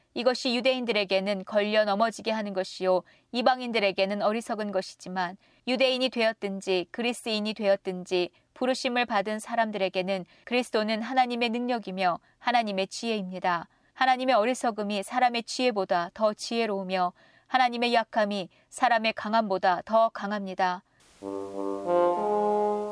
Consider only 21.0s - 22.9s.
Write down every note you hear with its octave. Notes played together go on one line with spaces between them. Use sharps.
G2
G2
F3
G#3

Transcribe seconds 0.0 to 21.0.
이것이 유대인들에게는 걸려 넘어지게 하는 것이요 이방인들에게는 어리석은 것이지만 유대인이 되었든지 그리스인이 되었든지 부르심을 받은 사람들에게는 그리스도는 하나님의 능력이며 하나님의 지혜입니다. 하나님의 어리석음이 사람의 지혜보다 더 지혜로우며 하나님의 약함이 사람의 강함보다 더 강합니다.